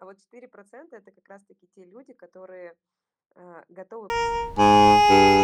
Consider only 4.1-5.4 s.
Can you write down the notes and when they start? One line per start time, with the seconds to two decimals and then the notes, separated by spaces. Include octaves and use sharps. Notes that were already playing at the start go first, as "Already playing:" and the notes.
Already playing: A#4
4.58 G#2 G#4
5.10 G2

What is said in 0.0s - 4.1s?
вот 4 % это как раз таки те люди, которые, готовы